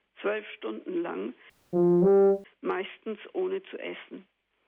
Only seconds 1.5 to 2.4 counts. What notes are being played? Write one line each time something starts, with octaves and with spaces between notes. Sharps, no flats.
F3
G3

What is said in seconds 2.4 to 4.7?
meistens ohne zu essen.